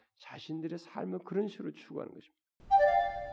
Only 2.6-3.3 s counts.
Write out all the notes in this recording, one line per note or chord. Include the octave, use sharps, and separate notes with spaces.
G5
D5
F5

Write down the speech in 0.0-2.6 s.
자신들의 삶을 그런 식으로 추구하는 것입니다.